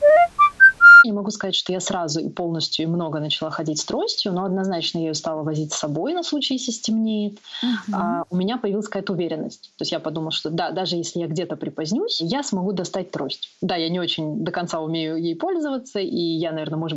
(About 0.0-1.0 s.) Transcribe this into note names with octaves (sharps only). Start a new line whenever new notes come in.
D5
D#5
F5
D6
G6
F6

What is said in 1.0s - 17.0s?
не могу сказать, что я сразу и полностью и много начала ходить с тростью, но однозначно я ее стала возить с собой на случай, если стемнеет. Uh-huh. А, у меня появилась какая-то уверенность. То есть я подумала, что да, даже если я где-то припозднюсь, я смогу достать трость. Да, я не очень до конца умею ей пользоваться, и я, наверное, может